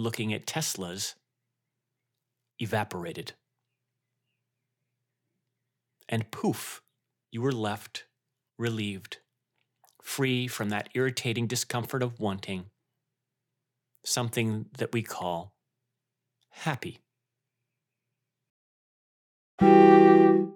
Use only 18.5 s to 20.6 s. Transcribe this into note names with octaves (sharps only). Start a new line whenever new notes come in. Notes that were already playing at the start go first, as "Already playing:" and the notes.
E3 G3 F#4 G4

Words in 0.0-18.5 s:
looking at Teslas, evaporated. And poof, you were left relieved, free from that irritating discomfort of wanting, something that we call happy.